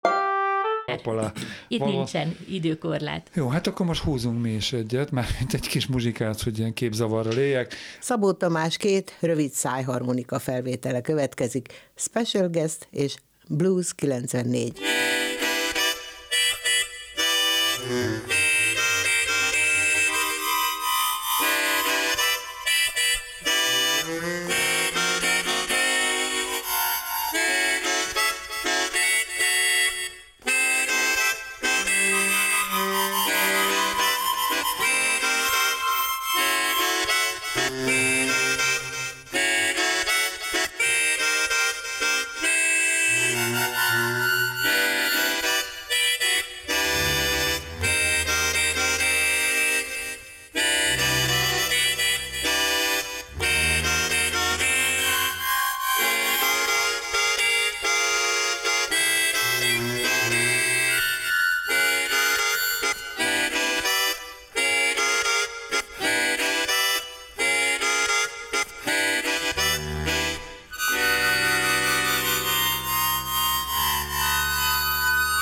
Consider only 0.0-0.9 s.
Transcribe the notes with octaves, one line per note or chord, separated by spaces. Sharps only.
G4 F5
A4